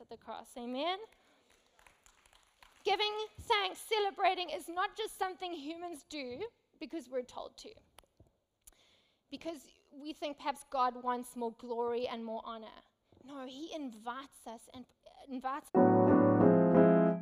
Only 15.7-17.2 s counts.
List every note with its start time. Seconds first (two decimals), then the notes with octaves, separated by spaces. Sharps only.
15.74 A2 F#3 B3 D4 F#4
16.07 A2 F#3 B3 D4 F#4
16.40 F3 G#3 C4 E4
16.73 F3 G#3 C4 E4